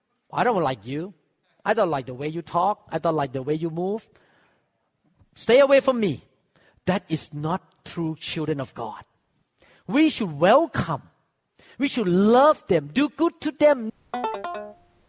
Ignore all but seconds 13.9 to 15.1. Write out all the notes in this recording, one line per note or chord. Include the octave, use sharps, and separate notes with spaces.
B3
A4
G3
F4
G#3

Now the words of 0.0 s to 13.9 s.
I don't like you. I don't like the way you talk. I don't like the way you move. Stay away from me. That is not true children of God. We should welcome. We should love them, do good to them.